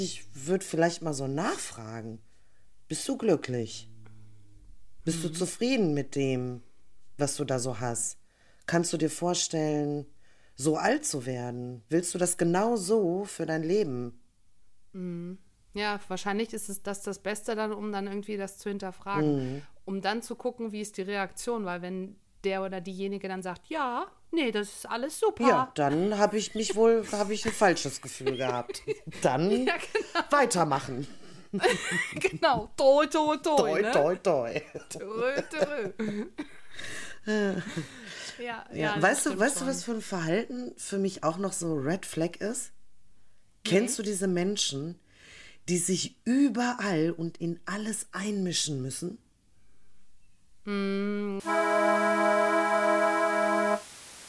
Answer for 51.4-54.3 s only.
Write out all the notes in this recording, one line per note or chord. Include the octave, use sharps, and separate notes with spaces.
G#3 E4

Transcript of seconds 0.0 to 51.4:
Ich würde vielleicht mal so nachfragen. Bist du glücklich? Bist du zufrieden mit dem, was du da so hast? Kannst du dir vorstellen, so alt zu werden? Willst du das genau so für dein Leben? Ja, wahrscheinlich ist es das das Beste dann, um dann irgendwie das zu hinterfragen. Um dann zu gucken, wie ist die Reaktion, weil wenn der oder diejenige dann sagt, ja, nee, das ist alles super. Ja, dann habe ich mich wohl, habe ich ein falsches Gefühl gehabt. Dann genau. weitermachen. genau. Toi, toi, toi. Toi, ne? toi, toi. Toi, toi. ja, ja, Ja, weißt du, weißt du, was für ein Verhalten für mich auch noch so Red Flag ist? Kennst du diese Menschen, die sich überall und in alles einmischen müssen?